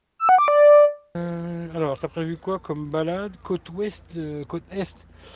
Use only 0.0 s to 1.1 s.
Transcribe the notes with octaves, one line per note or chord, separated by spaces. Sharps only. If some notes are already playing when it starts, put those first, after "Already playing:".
E6
F#5
D6
D5